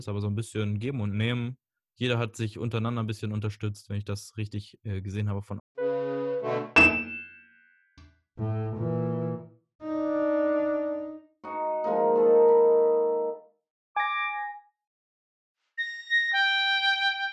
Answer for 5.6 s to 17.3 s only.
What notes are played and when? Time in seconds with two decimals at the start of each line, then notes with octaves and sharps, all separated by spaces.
5.78 C#3 B4
6.41 B2 D3 A3
6.76 E7
8.38 A2
8.76 A#2 E3
9.83 D4 D#4
11.44 D#4 F#4
11.84 F3 G#3 A#3 D#4
12.15 D#3 A4
12.48 B5
13.96 G#5 D6 A#6
15.78 A#6
16.33 G5